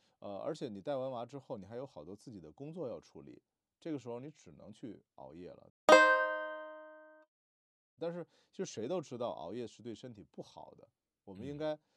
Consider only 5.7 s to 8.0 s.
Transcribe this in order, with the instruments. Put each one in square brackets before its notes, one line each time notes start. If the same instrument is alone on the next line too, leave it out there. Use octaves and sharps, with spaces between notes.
[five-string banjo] D#4 C5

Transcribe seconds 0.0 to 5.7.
呃，而且你带完娃之后，你还有好多自己的工作要处理，这个时候你只能去熬夜了。